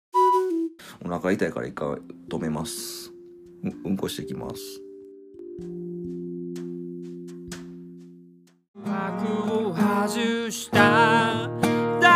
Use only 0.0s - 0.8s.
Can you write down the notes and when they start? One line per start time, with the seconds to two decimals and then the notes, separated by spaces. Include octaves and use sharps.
0.14 F#4 B5
0.33 F#4
0.51 E4